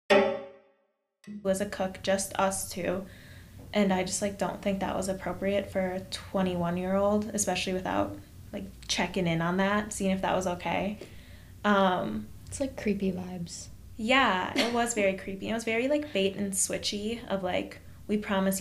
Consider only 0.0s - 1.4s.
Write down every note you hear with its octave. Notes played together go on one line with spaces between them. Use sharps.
C#4 G4 A4 D5